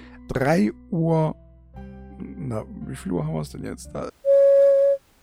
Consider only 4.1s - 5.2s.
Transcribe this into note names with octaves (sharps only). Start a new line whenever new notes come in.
C#5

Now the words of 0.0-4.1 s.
3 Uhr. Na, wie viel Uhr haben wir es denn jetzt?